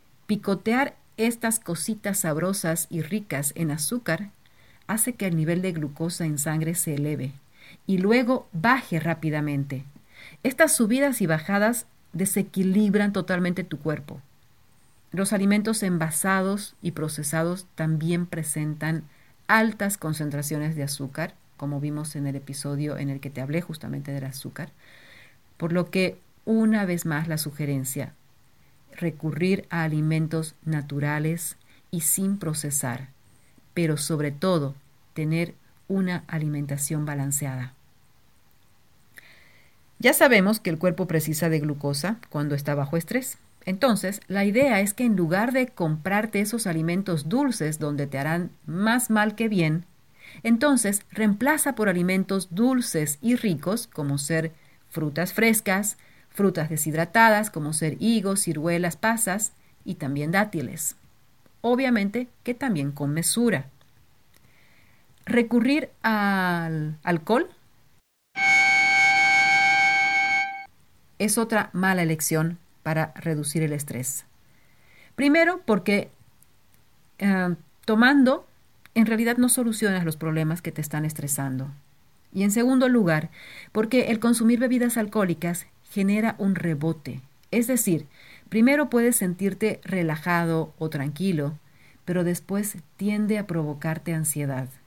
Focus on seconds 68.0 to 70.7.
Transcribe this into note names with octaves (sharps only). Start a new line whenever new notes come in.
G5 C#7